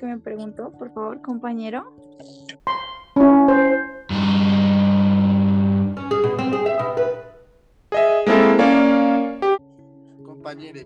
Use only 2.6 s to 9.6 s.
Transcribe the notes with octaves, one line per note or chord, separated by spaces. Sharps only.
C6
C#4 E4
C5
G2 D#4
C#4
G#4
B2
C4
G#4
E5
B2
B4
G#4 D#5 E5
G#3 A#3 C4 E4 A4
A#3 C#4 C#5 D5 F5
G4